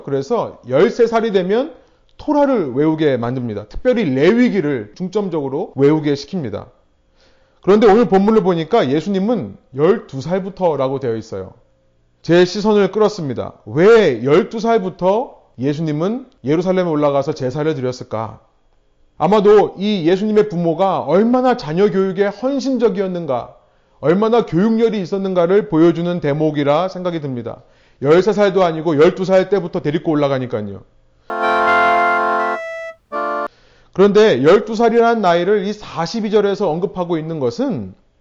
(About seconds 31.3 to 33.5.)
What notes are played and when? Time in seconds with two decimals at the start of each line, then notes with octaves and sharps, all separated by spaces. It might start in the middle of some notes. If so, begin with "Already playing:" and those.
Already playing: A3 C4 F4
31.42 G5
31.67 F5
32.39 E5
33.12 A3 D4 F4 D5